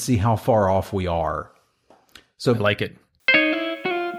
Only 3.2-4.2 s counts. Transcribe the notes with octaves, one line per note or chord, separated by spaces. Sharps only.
C5
D#4 C#5
E4
F#4
F4